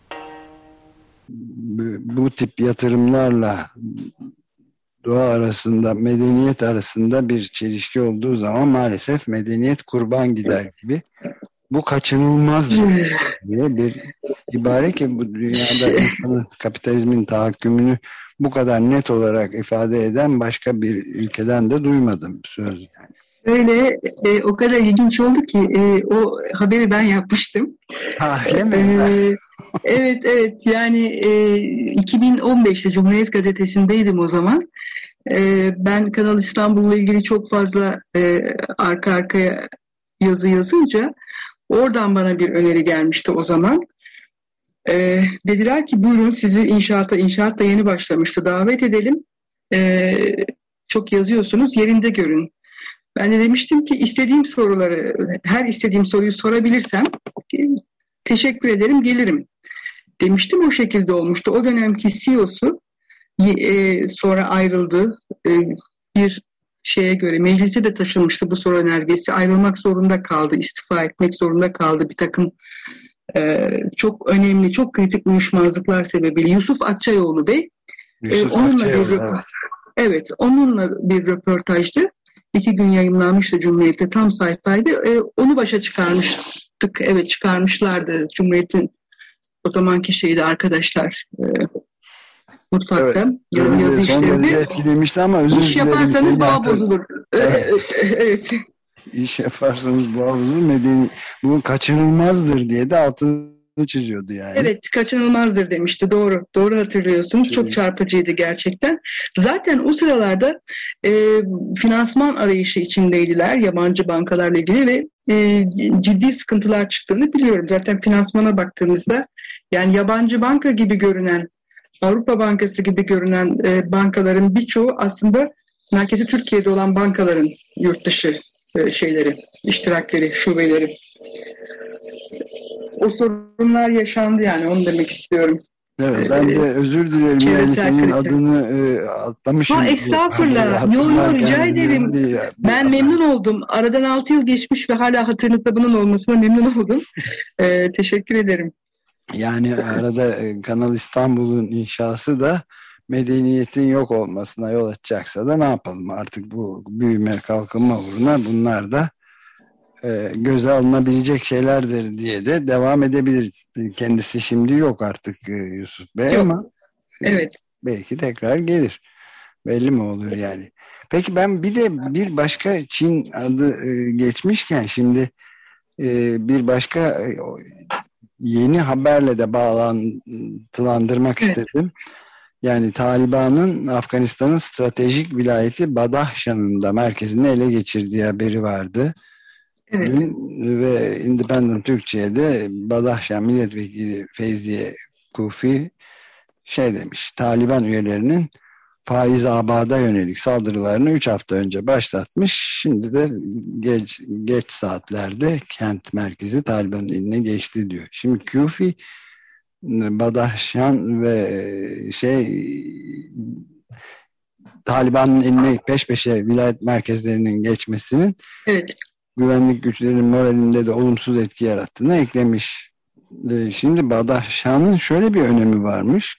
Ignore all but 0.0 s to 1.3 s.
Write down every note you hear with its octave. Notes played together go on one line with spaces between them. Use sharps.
D#3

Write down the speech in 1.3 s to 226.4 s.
bu tip yatırımlarla doğa arasında, medeniyet arasında bir çelişki olduğu zaman maalesef medeniyet kurban gider gibi. Bu kaçınılmaz diye bir ibare ki bu dünyada insanın kapitalizmin tahakkümünü bu kadar net olarak ifade eden başka bir ülkeden de duymadım söz yani. Öyle e, o kadar ilginç oldu ki e, o haberi ben yapmıştım. Öyle mi? Ee, evet evet yani e, 2015'te Cumhuriyet Gazetesi'ndeydim o zaman. E, ben Kanal İstanbul'la ilgili çok fazla e, arka arkaya yazı yazınca oradan bana bir öneri gelmişti o zaman. E, dediler ki buyurun sizi inşaata, inşaat da yeni başlamıştı davet edelim. E, çok yazıyorsunuz yerinde görün. Ben de demiştim ki istediğim soruları, her istediğim soruyu sorabilirsem teşekkür ederim gelirim demiştim o şekilde olmuştu. O dönemki CEO'su e, sonra ayrıldı. E, bir şeye göre meclise de taşınmıştı bu soru önergesi. Ayrılmak zorunda kaldı, istifa etmek zorunda kaldı bir takım e, çok önemli, çok kritik uyuşmazlıklar sebebiyle. Yusuf Akçayoğlu Bey e, Yusuf onunla Akçayoğlu, bir evet. evet onunla bir röportajdı. İki gün yayınlanmıştı Cumhuriyet'te tam sayfaydı. E, onu başa çıkarmıştık. Evet çıkarmışlardı Cumhuriyet'in o zamanki şeydi arkadaşlar e, mutfakta evet. yazı, yazı işlerini. etkilemişti ama özür İş yaparsanız bağ bozulur. evet. evet. İş yaparsanız bozulur. Medeni, bu kaçınılmazdır diye de altını çiziyordu yani. Evet kaçınılmazdır demişti doğru doğru hatırlıyorsunuz çok çarpıcıydı gerçekten. Zaten o sıralarda e, finansman arayışı içindeydiler yabancı bankalarla ilgili ve e, ciddi sıkıntılar çıktığını biliyorum. Zaten finansmana baktığımızda yani yabancı banka gibi görünen Avrupa Bankası gibi görünen e, bankaların birçoğu aslında merkezi Türkiye'de olan bankaların yurt dışı e, şeyleri, iştirakleri, şubeleri o sorunlar yaşandı yani onu demek istiyorum. Evet ben de özür dilerim yani senin adını e, atlamışım. Ha estağfurullah. Yo yo rica ederim. Ben memnun oldum. Aradan 6 yıl geçmiş ve hala hatırınızda bunun olmasına memnun oldum. e, teşekkür ederim. Yani arada e, Kanal İstanbul'un inşası da medeniyetin yok olmasına yol açacaksa da ne yapalım artık bu büyüme kalkınma uğruna bunlar da e, göze alınabilecek şeylerdir diye de devam edebilir. Kendisi şimdi yok artık e, Yusuf Bey yok. ama e, evet. belki tekrar gelir. Belli mi olur yani? Peki ben bir de bir başka Çin adı geçmişken şimdi bir başka yeni haberle de bağlantılandırmak evet. istedim. Yani Taliban'ın Afganistan'ın stratejik vilayeti Badahşan'ın da merkezini ele geçirdiği haberi vardı. Evet. Dün ve Independent Türkçe'de Badahşan Milletvekili Feyziye Kufi şey demiş, Taliban üyelerinin faiz abada yönelik saldırılarını 3 hafta önce başlatmış. Şimdi de geç, geç saatlerde kent merkezi Taliban'ın eline geçti diyor. Şimdi Kufi Badahşan ve şey Taliban'ın eline peş peşe vilayet merkezlerinin geçmesinin evet güvenlik güçlerinin moralinde de olumsuz etki yarattığını eklemiş. Ee, şimdi Badahşan'ın şöyle bir önemi varmış.